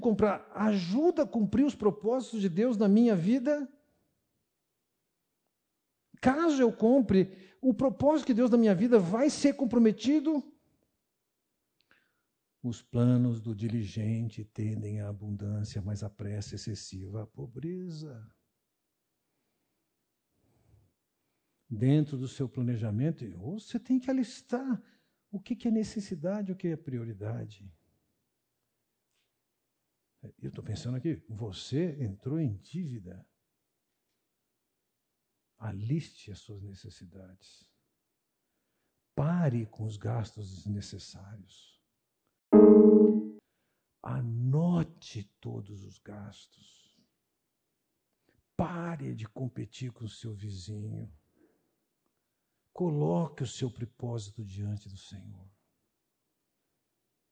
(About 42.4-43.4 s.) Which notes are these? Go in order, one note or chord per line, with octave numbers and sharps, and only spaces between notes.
G#3 A3 D#4 G#4 A4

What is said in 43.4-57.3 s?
Anote todos os gastos. Pare de competir com o seu vizinho. Coloque o seu propósito diante do Senhor.